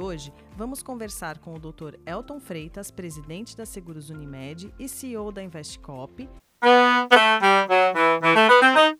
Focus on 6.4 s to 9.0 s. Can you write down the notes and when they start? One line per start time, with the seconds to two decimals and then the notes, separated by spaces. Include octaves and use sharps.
6.63 B3
7.12 B3
7.16 A3
7.42 G3
7.69 F#3
7.95 E3
8.23 E3
8.36 A3
8.49 B3
8.62 C4
8.75 D#4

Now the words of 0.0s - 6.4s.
hoje, vamos conversar com o Dr. Elton Freitas, presidente da Seguros Unimed e CEO da Investcop,